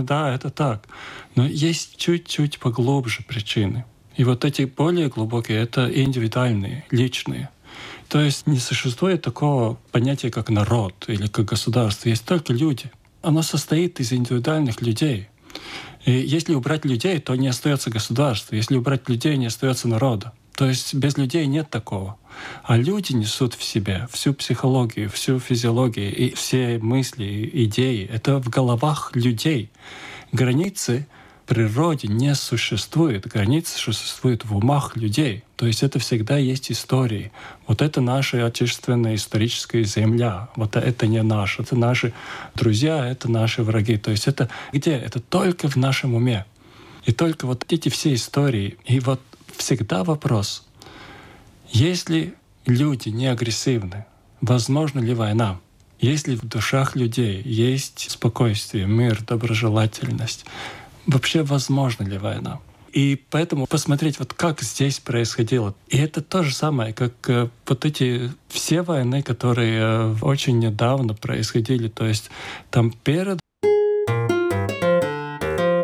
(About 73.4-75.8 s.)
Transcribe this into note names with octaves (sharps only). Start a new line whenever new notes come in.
G#4
A#2
F4
G2
C#5
F3
D3
D#2
F3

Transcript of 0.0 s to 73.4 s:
да, это так. Но есть чуть-чуть поглубже причины. И вот эти более глубокие— это индивидуальные, личные. То есть не существует такого понятия, как народ или как государство. Есть только люди. Оно состоит из индивидуальных людей. И если убрать людей, то не остается государства. Если убрать людей, не остается народа. То есть без людей нет такого. А люди несут в себе всю психологию, всю физиологию и все мысли, идеи. Это в головах людей. Границы природе не существует. Границы существуют в умах людей. То есть это всегда есть истории. Вот это наша отечественная историческая земля. Вот это не наш. Это наши друзья, это наши враги. То есть это где? Это только в нашем уме. И только вот эти все истории. И вот всегда вопрос, если люди не агрессивны, возможно ли война? Если в душах людей есть спокойствие, мир, доброжелательность, вообще возможна ли война. И поэтому посмотреть, вот как здесь происходило. И это то же самое, как э, вот эти все войны, которые э, очень недавно происходили. То есть там перед